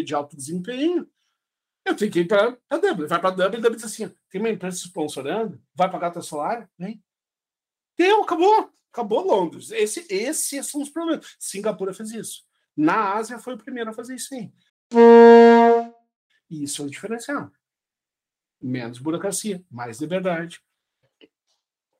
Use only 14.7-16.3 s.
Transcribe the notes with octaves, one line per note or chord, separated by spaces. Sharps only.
A#3